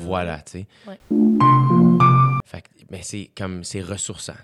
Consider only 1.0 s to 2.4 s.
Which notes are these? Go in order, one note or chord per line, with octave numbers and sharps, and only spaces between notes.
A3 D4 F4
C3 C6
F3 A#3 F4
C3 D6